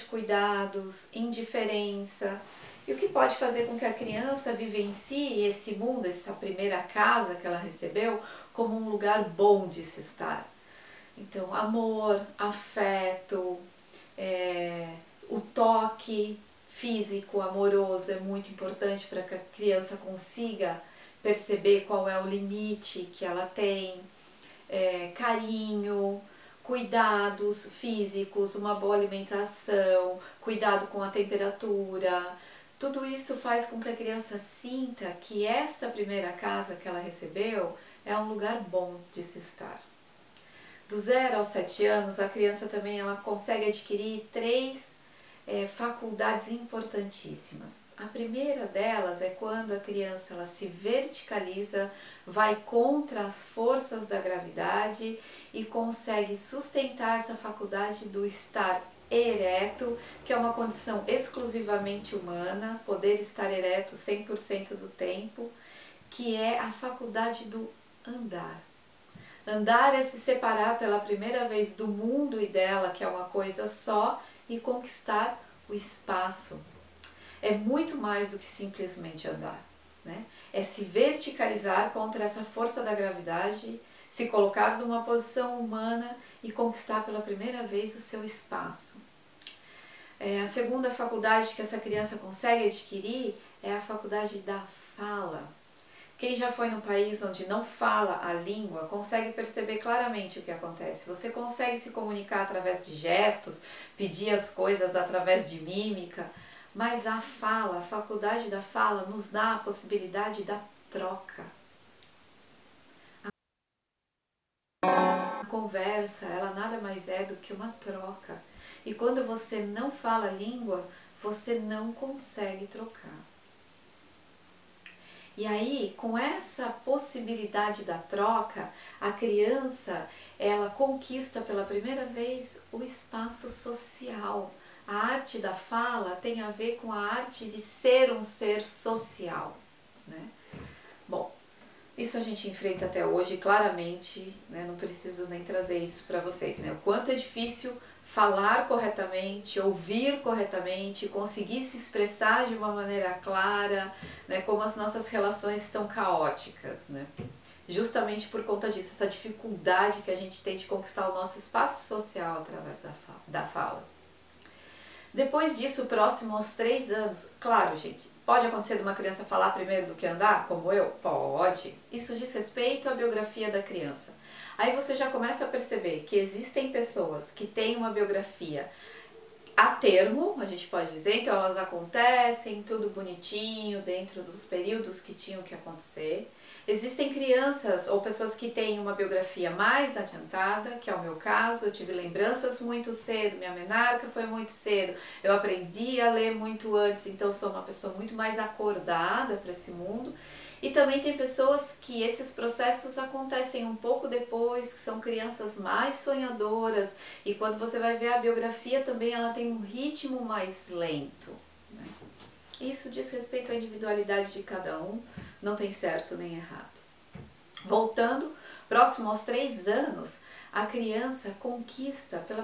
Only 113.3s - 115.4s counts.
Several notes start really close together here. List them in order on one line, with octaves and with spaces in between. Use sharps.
F#3 C4 G#4 A3